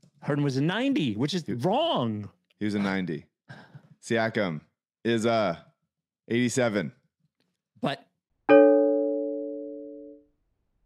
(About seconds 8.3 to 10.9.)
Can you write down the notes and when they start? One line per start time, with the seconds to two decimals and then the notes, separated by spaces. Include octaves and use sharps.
8.49 D4 A4 C#5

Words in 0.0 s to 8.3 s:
Harden was a 90, which is wrong. He was a 90. Siakam is uh 87. But